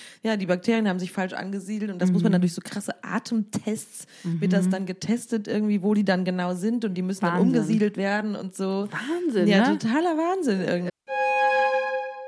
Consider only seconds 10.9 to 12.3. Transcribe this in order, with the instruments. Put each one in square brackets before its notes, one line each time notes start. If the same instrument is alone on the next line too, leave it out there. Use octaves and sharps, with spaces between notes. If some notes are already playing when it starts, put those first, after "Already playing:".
[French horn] C5 [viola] G#5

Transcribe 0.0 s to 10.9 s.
ja, die Bakterien haben sich falsch angesiedelt und das muss man dann durch so krasse Atemtests, wird das dann getestet irgendwie, wo die dann genau sind und die müssen dann Mhm. Wahnsinn. umgesiedelt werden und so. Wahnsinn, Ja, ne? totaler Wahnsinn irgendwie.